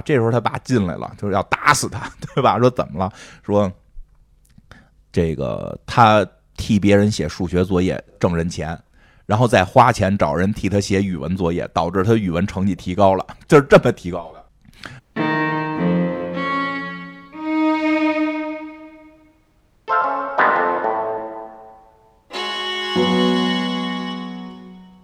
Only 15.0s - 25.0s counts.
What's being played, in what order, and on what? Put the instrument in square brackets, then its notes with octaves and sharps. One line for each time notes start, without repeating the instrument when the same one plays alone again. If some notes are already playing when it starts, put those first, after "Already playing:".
[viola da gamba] D#3
F2
C#4
[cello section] D#4
[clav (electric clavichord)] A4 C5 E5 F5
C#4
D#3 F3 G3 G#3 B3 C4
F2 A4
A2
[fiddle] G#3 F#4
[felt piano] F#3 B3